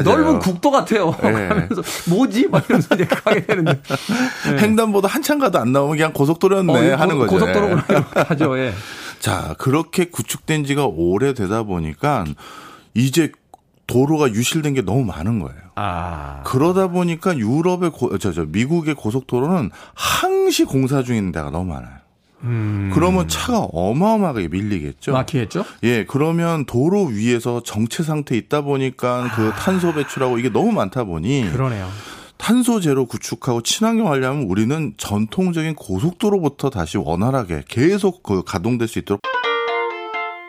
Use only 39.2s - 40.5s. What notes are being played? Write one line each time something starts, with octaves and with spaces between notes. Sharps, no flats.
C5
B4
D4 A#4
F4
A4
F4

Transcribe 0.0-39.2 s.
넓은 국도 같아요. 예. 그러면서 뭐지? 막 이러면서 이제 가게 되는데. 네. 횡단보도 한참 가도 안 나오면 그냥 고속도로였네 어, 하는 거죠. 고속도로구나 예. 하죠. 예. 자, 그렇게 구축된 지가 오래되다 보니까 이제 도로가 유실된 게 너무 많은 거예요. 아. 그러다 보니까 유럽의 고, 저, 저, 미국의 고속도로는 항시 공사 중인 데가 너무 많아요. 그러면 차가 어마어마하게 밀리겠죠. 막히겠죠? 예, 그러면 도로 위에서 정체 상태에 있다 보니까 그 탄소 배출하고 이게 너무 많다 보니 그러네요. 탄소 제로 구축하고 친환경 하려면 우리는 전통적인 고속도로부터 다시 원활하게 계속 그 가동될 수 있도록